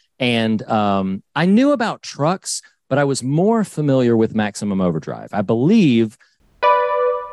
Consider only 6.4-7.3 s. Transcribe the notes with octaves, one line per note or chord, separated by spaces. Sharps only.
B4 D5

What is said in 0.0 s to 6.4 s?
and um, I knew about trucks, but I was more familiar with Maximum Overdrive. I believe